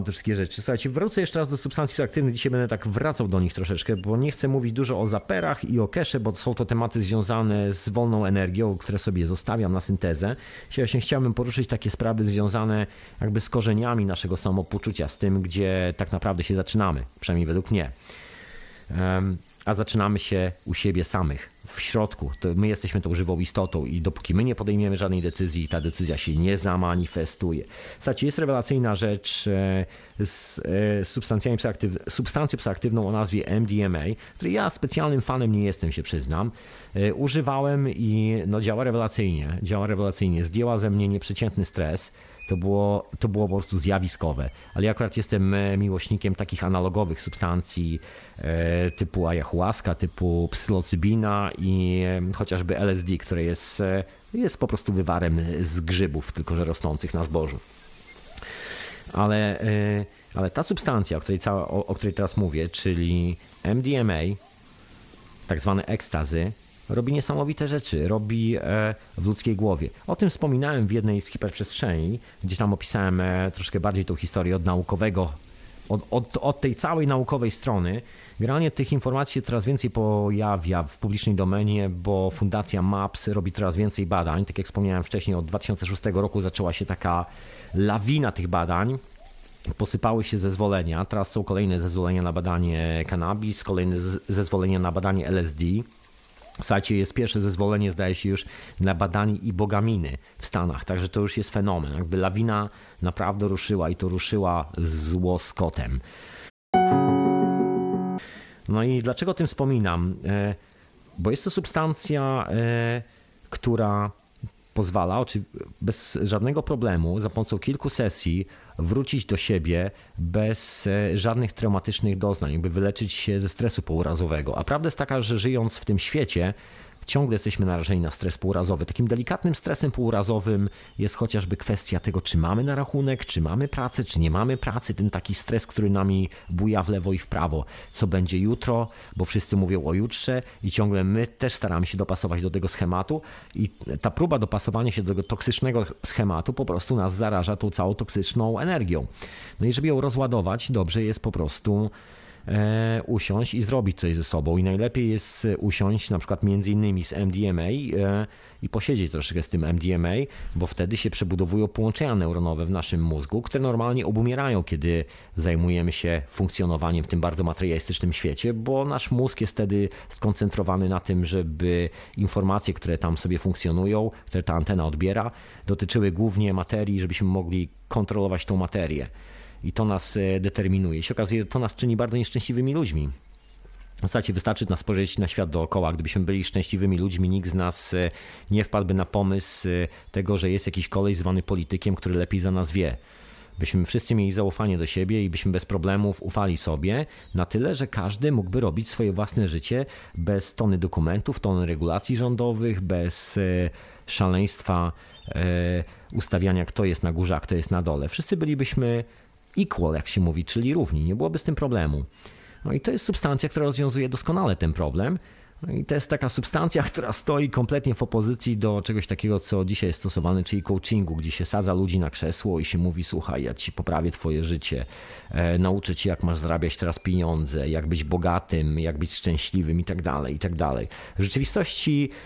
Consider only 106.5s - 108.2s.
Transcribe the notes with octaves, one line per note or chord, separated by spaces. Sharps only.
F#3 F#5
C#3
C#3
F#3
F#3
F#3
F#3
F#3